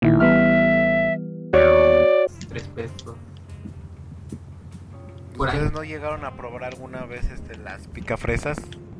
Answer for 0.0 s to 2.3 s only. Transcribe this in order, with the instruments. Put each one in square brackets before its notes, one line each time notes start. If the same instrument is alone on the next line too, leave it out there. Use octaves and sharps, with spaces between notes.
[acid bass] A1 [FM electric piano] A#2 D#3 E4
[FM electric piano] E3 G3 B3 [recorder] E5 [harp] F6
[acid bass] D#2 [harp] F#4 C#5 [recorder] D5